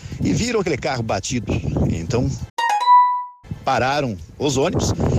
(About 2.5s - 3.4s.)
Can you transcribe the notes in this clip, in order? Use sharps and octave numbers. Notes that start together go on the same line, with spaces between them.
A#5
G#5
B5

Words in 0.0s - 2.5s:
e viram aquele carro batido. Então